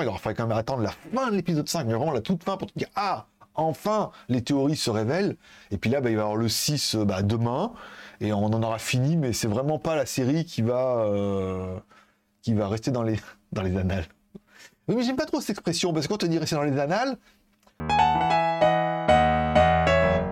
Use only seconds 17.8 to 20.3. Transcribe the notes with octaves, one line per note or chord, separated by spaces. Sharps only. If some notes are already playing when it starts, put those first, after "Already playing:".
Already playing: D#2
G#5
F#5 A5
E3
F#5
E5 G#5
E3 D#5 F#5
D#2 D#5 F#5
E2 D#5 F#5
C#5 E5
F#1